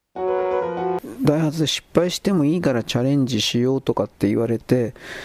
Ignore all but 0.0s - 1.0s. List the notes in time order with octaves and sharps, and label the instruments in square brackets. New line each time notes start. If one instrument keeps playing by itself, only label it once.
[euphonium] F#3 [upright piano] F#4
[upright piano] B4
A#4
B4
[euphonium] F3 [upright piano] A#4
[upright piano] F#4